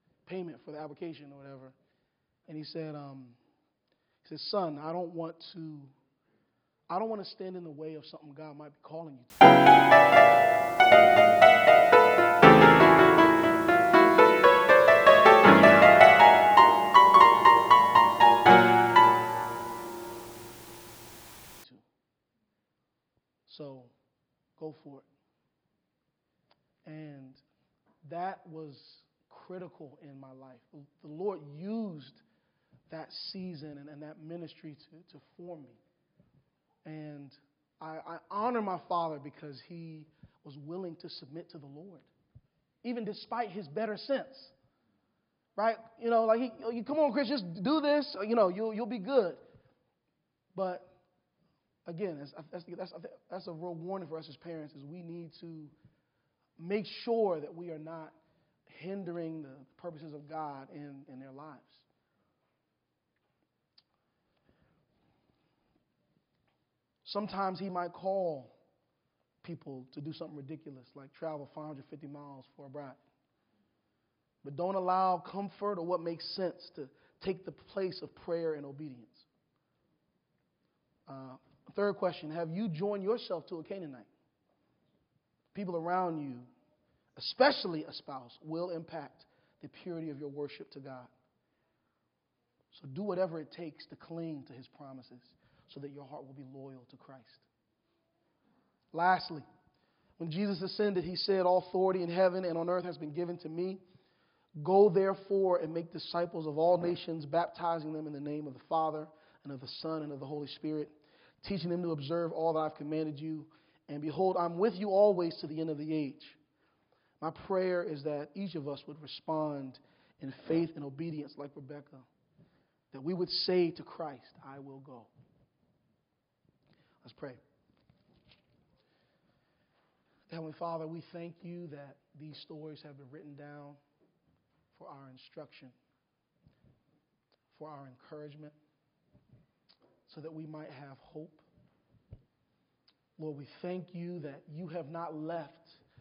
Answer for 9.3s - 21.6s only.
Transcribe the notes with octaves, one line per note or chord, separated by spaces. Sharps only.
C#3 F#3 B3 E4 F5 G5
F#5 G#5
D5 E5
F5
D5 E5
F#5
D#5 F5
D#5 F5
E5 F#5
D#5 F5
A4 B4
F4
E2 C#3 E3 A3 C4 G4 A4
G#4 A#4
E4 F#4
E4 F#4
E4
E4
F4
E4 F#4
A4 B4
B4 C#5
C5 D5
D5 E5
C#5 D#5
G4 A4
G2 E3 A3 C#4 G#4 A#4
D5 E5
D#5 F5
E5 F#5
G#5 A#5
A#5 C6
B5 C#6
C#6
A#5 C6
A#5 C6
B5 C#6
A#5 C6
G#5 A#5
A#2 F#3 A#3 F#5 G#5
A5 B5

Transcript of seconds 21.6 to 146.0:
to. So, go for it. And that was critical in my life. The Lord used that season and, and that ministry to, to form me. And I, I honor my father because he was willing to submit to the Lord, even despite his better sense. Right? You know, like, he, you come on, Chris, just do this, you know, you'll, you'll be good. But again, that's, that's, that's, that's a real warning for us as parents is we need to make sure that we are not hindering the purposes of God in, in their lives. Sometimes he might call people to do something ridiculous, like travel 550 miles for a bride. But don't allow comfort or what makes sense to take the place of prayer and obedience. Uh, third question Have you joined yourself to a Canaanite? People around you especially a spouse, will impact the purity of your worship to God. So do whatever it takes to cling to his promises so that your heart will be loyal to Christ. Lastly, when Jesus ascended, he said, All authority in heaven and on earth has been given to me. Go therefore and make disciples of all nations, baptizing them in the name of the Father and of the Son and of the Holy Spirit, teaching them to observe all that I've commanded you. And behold, I'm with you always to the end of the age. My prayer is that each of us would respond in faith and obedience like Rebecca, that we would say to Christ, I will go. Let's pray. Heavenly Father, we thank you that these stories have been written down for our instruction, for our encouragement, so that we might have hope. Lord, we thank you that you have not left